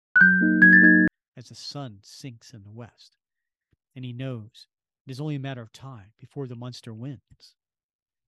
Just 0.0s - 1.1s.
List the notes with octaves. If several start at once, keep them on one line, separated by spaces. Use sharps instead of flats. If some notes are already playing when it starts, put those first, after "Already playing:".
F#6
F#3 G6
A#3 D#4
F#3 G#6
A6
A#3 D#4 G#6